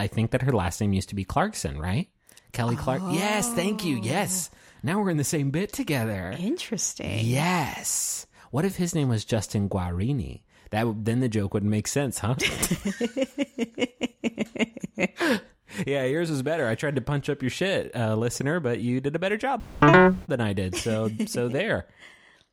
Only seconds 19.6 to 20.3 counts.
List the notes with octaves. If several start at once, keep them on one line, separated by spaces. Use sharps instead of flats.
D3
E4
F#3